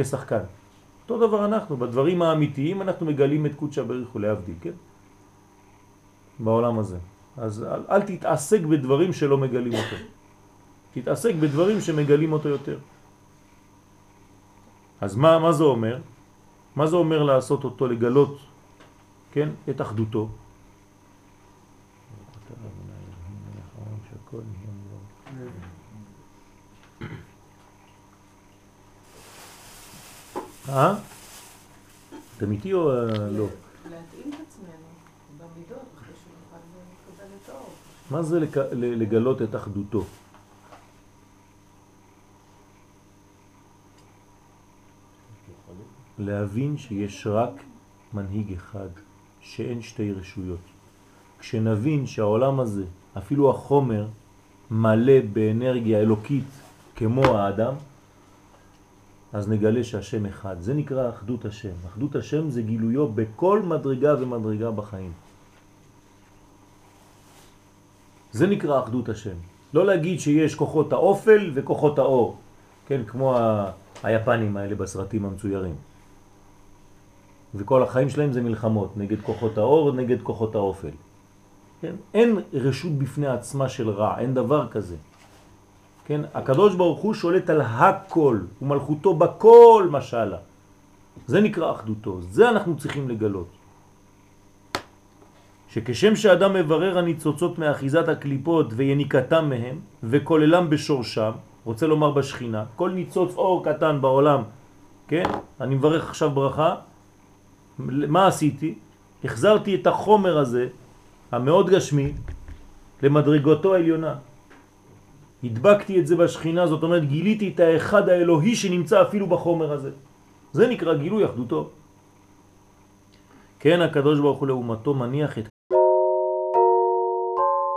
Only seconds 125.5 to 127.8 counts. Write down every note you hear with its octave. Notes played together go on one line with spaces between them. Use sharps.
F#4 C5 D#5 A#5
F#4 A#4 F5 A#5
C#5 A5 C6